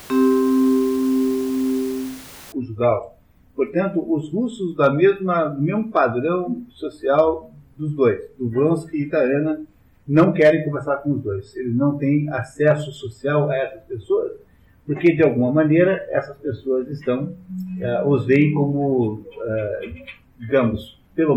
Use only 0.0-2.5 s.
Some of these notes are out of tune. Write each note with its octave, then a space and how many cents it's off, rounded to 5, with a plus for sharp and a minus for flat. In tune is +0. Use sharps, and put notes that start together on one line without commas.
C4 +0 G4 +0